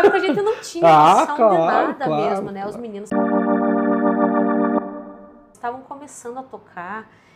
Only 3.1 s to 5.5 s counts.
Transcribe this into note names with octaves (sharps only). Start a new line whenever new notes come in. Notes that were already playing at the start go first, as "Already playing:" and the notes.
G3 A#3 D4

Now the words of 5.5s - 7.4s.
estavam começando a tocar.